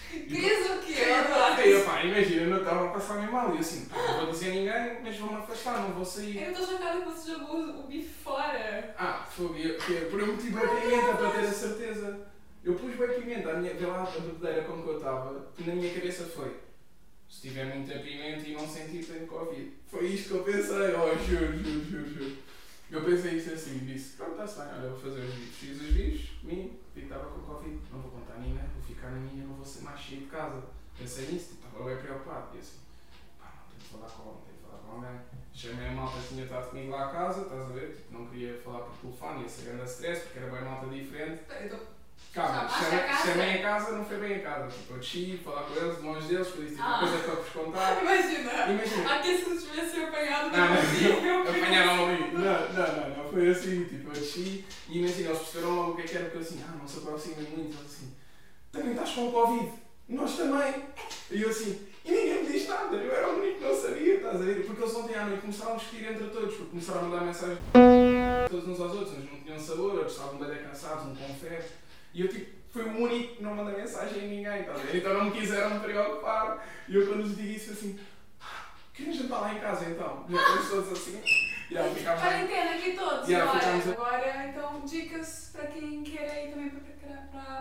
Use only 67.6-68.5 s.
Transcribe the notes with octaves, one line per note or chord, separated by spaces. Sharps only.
B3